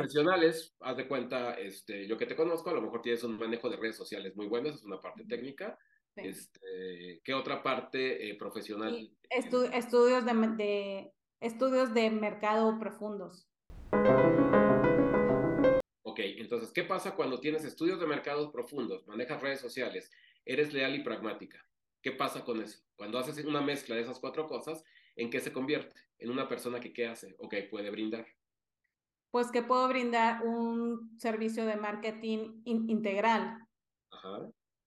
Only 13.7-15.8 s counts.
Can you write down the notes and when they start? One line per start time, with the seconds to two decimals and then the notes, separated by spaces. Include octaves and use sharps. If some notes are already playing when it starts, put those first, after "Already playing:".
13.93 G#3 B4
14.05 C3 C5
14.18 B4
14.24 E3
14.38 C#4
14.53 G#3 C5
14.69 C3
14.83 E3 B4
14.98 C#4
15.13 G#3 B4
15.29 C3
15.43 E3
15.58 C#4
15.64 C5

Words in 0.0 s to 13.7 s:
Profesionales, haz de cuenta, este, yo que te conozco, a lo mejor tienes un manejo de redes sociales muy bueno, esa es una parte técnica. Este, ¿Qué otra parte eh, profesional? estudios de, estudios de mercado profundos.